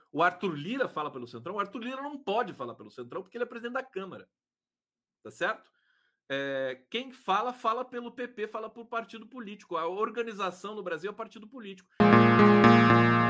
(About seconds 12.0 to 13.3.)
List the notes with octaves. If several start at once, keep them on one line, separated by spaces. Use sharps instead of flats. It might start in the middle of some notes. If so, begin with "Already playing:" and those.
Already playing: A#2 F3 G#3
A#2
G#3
A#2
A#2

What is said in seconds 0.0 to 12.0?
O Arthur Lira fala pelo Centrão? O Arthur Lira não pode falar pelo Centrão porque ele é presidente da Câmara. Tá certo? É, quem fala, fala pelo PP, fala por partido político. A organização no Brasil é partido político.